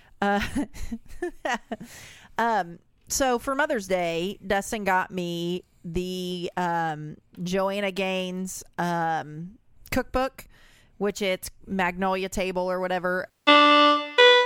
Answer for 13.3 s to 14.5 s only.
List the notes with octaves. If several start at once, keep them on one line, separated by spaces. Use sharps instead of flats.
D4
B4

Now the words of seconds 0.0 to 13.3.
uh, um. So for Mother's Day, Dustin got me the um Joanna Gaines um cookbook, which it's Magnolia Table or whatever.